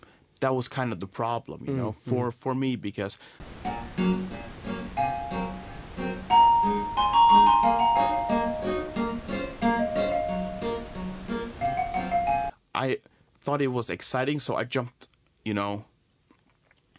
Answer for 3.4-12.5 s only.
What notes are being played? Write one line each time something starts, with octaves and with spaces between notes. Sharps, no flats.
A#2 F#5
F#3 A#3 C#4
A#2
F#3 A#3 C#4
C3 F5 G#5
F#3 C4 F#4 A#4
C3
F#3 C4 F#4 A#4
A#2 F#5 A#5
G#3 D#4
A#2 G#5 C6
A#5 C#6
G#3 A#5 C#6
D#4
G#5 C6
A#3 F5 G#5
F#5 A#5
D#4 F#4 C#5 F5 G#5
F5
A#3 D#5
D#4 F#4 C#5
A#3
C#4 F4 C5
A#3 F5
D#5
C#4 F4 C5 D#5
F5
F#3
A#3 F4 A#4
F#3
A#3 F4 A#4
C3 F5
F#5
F#3 C4 F4 F#5
F5
C3 F5 G#5